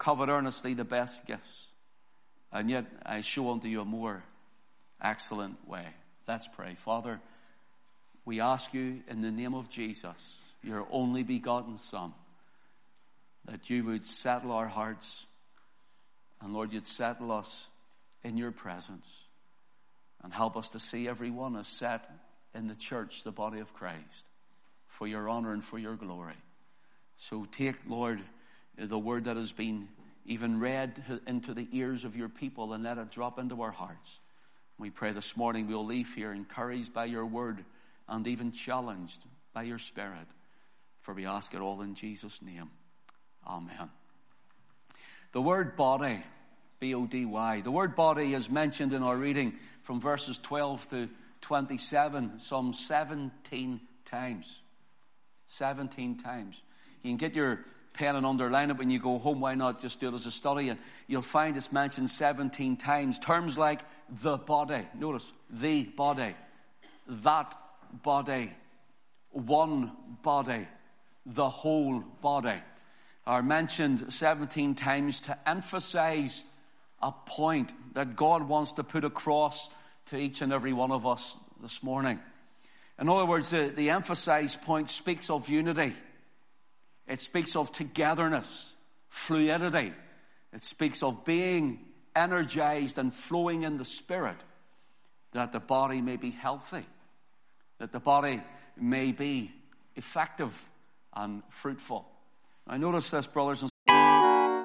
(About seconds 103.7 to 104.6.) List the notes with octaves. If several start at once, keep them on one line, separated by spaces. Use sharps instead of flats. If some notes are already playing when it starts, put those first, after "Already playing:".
D3 B3 G4 G#5 B5
A#3 D4 F#4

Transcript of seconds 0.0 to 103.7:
covet earnestly the best gifts. And yet I show unto you a more excellent way. Let's pray. Father, we ask you in the name of Jesus, your only begotten Son, that you would settle our hearts and Lord, you'd settle us in your presence and help us to see everyone as set in the church, the body of Christ, for your honor and for your glory. So take, Lord, the word that has been even read into the ears of your people and let it drop into our hearts. We pray this morning we'll leave here encouraged by your word and even challenged by your Spirit. For we ask it all in Jesus' name. Amen. The word body, B O D Y, the word body is mentioned in our reading from verses 12 to 27 some 17 times. 17 times. You can get your pen and underline it when you go home. Why not just do it as a study? And you'll find it's mentioned 17 times. Terms like the body. Notice, the body. That body, one body, the whole body, are mentioned 17 times to emphasize a point that God wants to put across to each and every one of us this morning. In other words, the, the emphasized point speaks of unity. It speaks of togetherness, fluidity. It speaks of being energized and flowing in the Spirit that the body may be healthy, that the body may be effective and fruitful. I notice this, brothers and